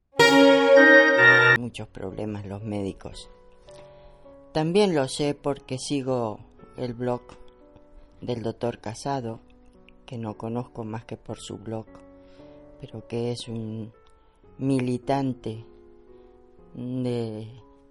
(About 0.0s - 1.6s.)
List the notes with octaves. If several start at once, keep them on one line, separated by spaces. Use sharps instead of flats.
C#4 A#4
D#4 G6 A#6
B2 A#4 A5 A#6